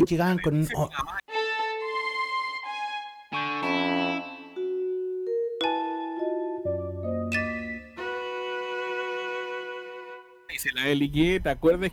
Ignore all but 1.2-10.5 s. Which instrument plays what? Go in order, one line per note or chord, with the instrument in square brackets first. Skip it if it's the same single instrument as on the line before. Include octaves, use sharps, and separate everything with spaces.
[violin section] A4
C6
G#5
[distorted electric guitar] D3 [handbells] G#5 C#6 G6
[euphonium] F2 [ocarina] C#4 [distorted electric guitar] E4 [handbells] A5
[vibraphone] F#4
A#4
[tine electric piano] E4 A5 [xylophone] B4 G#5
[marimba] F4 F#4 D#5
[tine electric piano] F#2 [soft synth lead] D5
[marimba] A#3 C5 [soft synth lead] D#5
[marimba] D2 D#5 D6 [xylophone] A6 D#7 E7 [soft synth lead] B6
[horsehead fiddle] F#4 B4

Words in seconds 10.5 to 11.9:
dice la te acuerdas